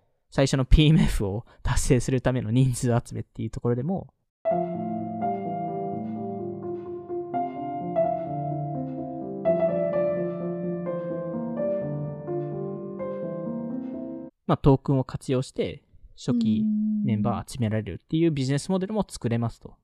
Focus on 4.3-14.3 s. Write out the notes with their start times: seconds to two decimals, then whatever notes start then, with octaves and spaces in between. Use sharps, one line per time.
4.45 E5
4.51 F3 F5
4.75 A2
4.98 A2
5.21 G3 F5
5.45 E3
5.68 G3
5.92 A2
6.16 G3
6.39 F4
6.63 F4
6.86 F4
7.09 F4
7.33 C3 F5
7.56 D4
7.81 F3
7.96 E5
8.04 E4 F5
8.27 D3
8.51 E4
8.75 C4
8.98 E4
9.21 G3
9.45 F3 E5
9.60 E5
9.68 F3 D5
9.92 F3 D5
10.17 F3
10.40 F3
10.63 F3
10.86 E3 C5
11.10 E3
11.33 A#3
11.57 G3 D5
11.81 D3
12.05 D3
12.27 F4
12.52 G3
12.75 G3
12.99 G3 C5
13.23 E3
13.46 A#3
13.70 C4
13.93 E4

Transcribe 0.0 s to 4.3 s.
最初の PMF を達成するための人数集めっていうところでも、